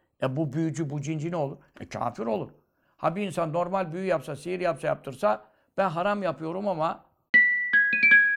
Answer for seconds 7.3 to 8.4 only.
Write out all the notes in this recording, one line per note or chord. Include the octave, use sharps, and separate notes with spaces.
B6
G#6
D#7
D7
G#6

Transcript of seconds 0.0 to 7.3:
E bu büyücü, bu cinci ne olur? E kafir olur. Ha bir insan normal büyü yapsa, sihir yapsa, yaptırsa ben haram yapıyorum ama